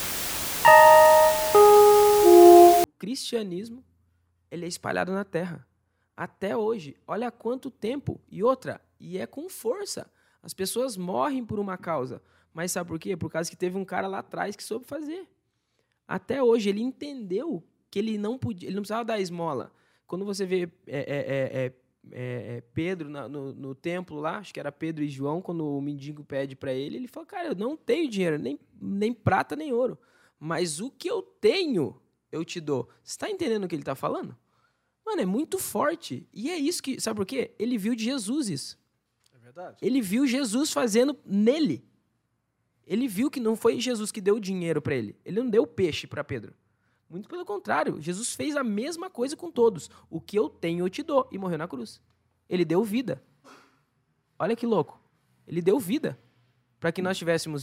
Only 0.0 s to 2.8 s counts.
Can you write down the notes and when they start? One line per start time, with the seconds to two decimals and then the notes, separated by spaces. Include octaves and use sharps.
0.65 D#5 A5 A#5
1.55 G#4
2.25 F4